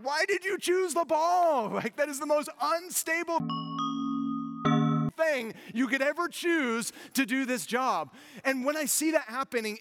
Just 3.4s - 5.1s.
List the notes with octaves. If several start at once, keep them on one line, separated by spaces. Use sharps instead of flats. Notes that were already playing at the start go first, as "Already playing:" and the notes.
Already playing: E3 A#3 C#4
C#6
D#6
D#3 A#3 C#4 E6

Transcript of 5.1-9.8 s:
thing you could ever choose to do this job. And when I see that happening,